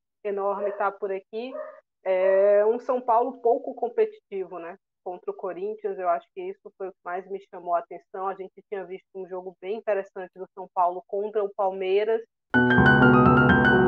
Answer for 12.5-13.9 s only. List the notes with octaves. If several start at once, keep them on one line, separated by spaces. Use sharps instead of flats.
B2 F#6
G6
C#2
F#6
B2 F6
D#6
C#2 E6
F6
C#2 G6
F#6
F#3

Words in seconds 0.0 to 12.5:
enorme estar por aqui. É um São Paulo pouco competitivo, né? Contra o Corinthians, eu acho que isso foi o que mais me chamou a atenção. A gente tinha visto um jogo bem interessante do São Paulo contra o Palmeiras.